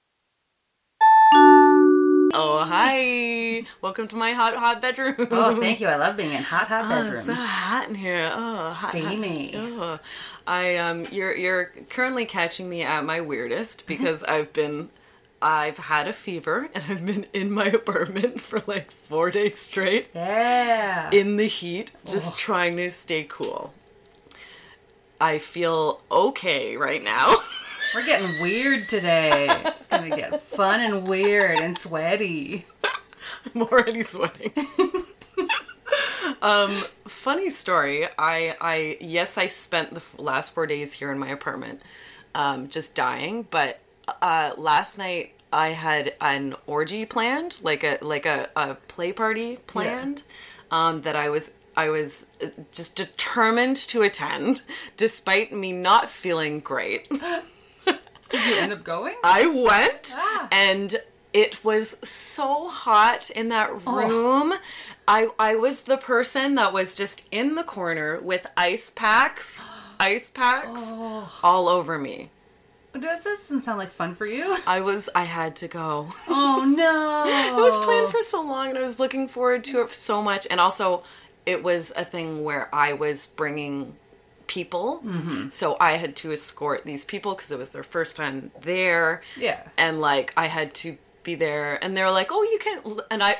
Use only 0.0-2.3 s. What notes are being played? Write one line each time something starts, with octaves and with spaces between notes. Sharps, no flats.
A5
D4 F#4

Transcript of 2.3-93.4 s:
Oh, hi. Welcome to my hot, hot bedroom. Oh, thank you. I love being in hot, hot Oh, bedrooms. it's so hot in here. Oh, hot, Steamy. Hot. Oh. I um, you're you're currently catching me at my weirdest because I've been, I've had a fever and I've been in my apartment for like four days straight yeah. in the heat, just trying to stay cool. I feel okay right now. We're getting weird today. It's to get fun and weird and sweaty. I'm already sweating. um, funny story. I, I, yes, I spent the last four days here in my apartment, um, just dying. But uh, last night I had an orgy planned, like a like a, a play party planned, um, that I was I was uh, just determined to attend, despite me not feeling great. Did you end up going? I went Ah. and it was so hot in that room. I I was the person that was just in the corner with ice packs, ice packs all over me. Does this doesn't sound like fun for you? I was I had to go. Oh, no. It was planned for so long and I was looking forward to it so much and also it was a thing where I was bringing people. Mm-hmm. So I had to escort these people because it was their first time there. Yeah. And like I had to be there and they're like, "Oh, you can" and I